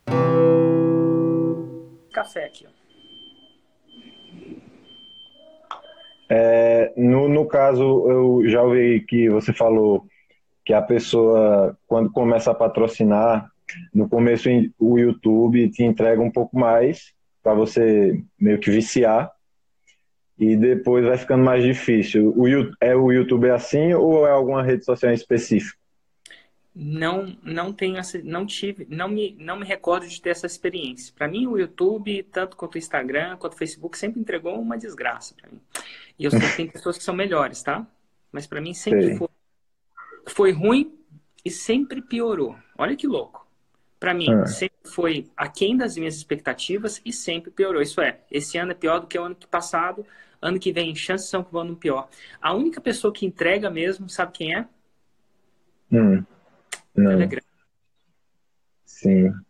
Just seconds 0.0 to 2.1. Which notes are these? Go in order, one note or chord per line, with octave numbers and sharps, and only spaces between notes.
C3 E3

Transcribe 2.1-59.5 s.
café aqui. É, no, no caso, eu já ouvi que você falou que a pessoa, quando começa a patrocinar, no começo o YouTube te entrega um pouco mais para você meio que viciar e depois vai ficando mais difícil. O, é o YouTube é assim ou é alguma rede social específica? Não, não tenho essa, não tive, não me, não me recordo de ter essa experiência. Para mim, o YouTube, tanto quanto o Instagram, quanto o Facebook, sempre entregou uma desgraça para mim. E eu sei que tem pessoas que são melhores, tá? Mas para mim sempre foi, foi ruim e sempre piorou. Olha que louco. Para mim, ah. sempre foi aquém das minhas expectativas e sempre piorou. Isso é, esse ano é pior do que o ano passado, ano que vem, chances são que o ano pior. A única pessoa que entrega mesmo, sabe quem é? Hum. Não. Telegram. Sim,